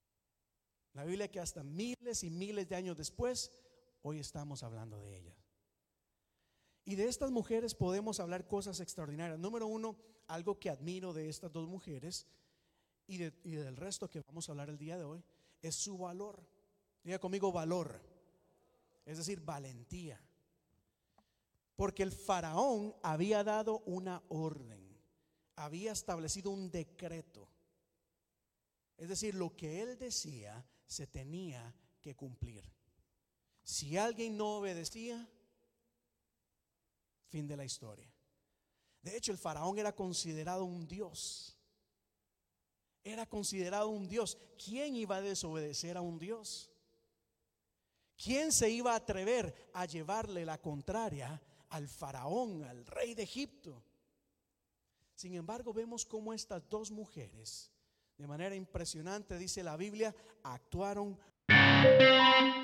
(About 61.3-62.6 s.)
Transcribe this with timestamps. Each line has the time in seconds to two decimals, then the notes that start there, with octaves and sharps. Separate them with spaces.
61.50 G#2 C#3 A6 C#7 D7
61.84 C5 D5
62.00 C4
62.19 B5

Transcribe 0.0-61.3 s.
La Biblia que hasta miles y miles de años después, hoy estamos hablando de ella. Y de estas mujeres podemos hablar cosas extraordinarias. Número uno, algo que admiro de estas dos mujeres y, de- y del resto que vamos a hablar el día de hoy, es su valor. Diga conmigo valor. Es decir, valentía. Porque el faraón había dado una orden, había establecido un decreto. Es decir, lo que él decía se tenía que cumplir. Si alguien no obedecía, fin de la historia. De hecho, el faraón era considerado un dios. Era considerado un Dios. ¿Quién iba a desobedecer a un Dios? ¿Quién se iba a atrever a llevarle la contraria al faraón, al rey de Egipto? Sin embargo, vemos cómo estas dos mujeres, de manera impresionante, dice la Biblia, actuaron